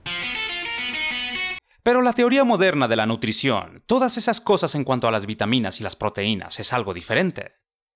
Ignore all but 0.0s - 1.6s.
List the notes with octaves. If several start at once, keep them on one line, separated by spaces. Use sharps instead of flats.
F3
B3
A4
F4
A#4
B3
D#4
B3
F#4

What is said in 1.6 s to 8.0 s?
Pero la teoría moderna de la nutrición, todas esas cosas en cuanto a las vitaminas y las proteínas, es algo diferente.